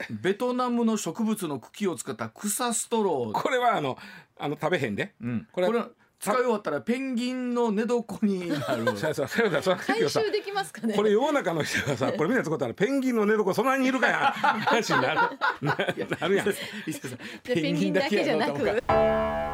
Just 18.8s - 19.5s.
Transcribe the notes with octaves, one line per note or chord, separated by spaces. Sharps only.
D2 E5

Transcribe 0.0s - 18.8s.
ベトナムの植物の茎を使った草ストロー、これはあのあの食べへんで、うん、これこれ使い終わったらペンギンの寝床になる。回収できますかね。これ世の中の人がさ これみんな使ったらペンギンの寝床そんなにいるかや。話になる。ななるやんペンギンだけじゃなく